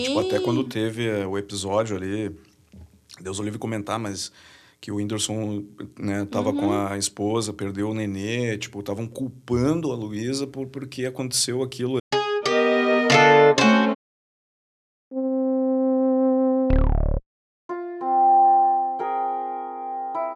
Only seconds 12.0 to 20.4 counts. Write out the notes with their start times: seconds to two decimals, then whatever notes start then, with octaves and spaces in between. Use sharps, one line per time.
12.12 G#4
12.46 B3 G4 A#4 D#5
13.10 D3 F4 A4
13.58 A3 C4 C#4 F#4 C5
15.13 C4
16.70 D1
17.69 F4
18.01 C4
18.99 G#4 A#4 G5
20.15 E4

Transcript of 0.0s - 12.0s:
Tipo, até quando teve eh, o episódio ali, Deus o livre comentar, mas que o Whindersson, né, tava uhum. com a esposa, perdeu o nenê, tipo, estavam culpando a Luísa por porque aconteceu aquilo,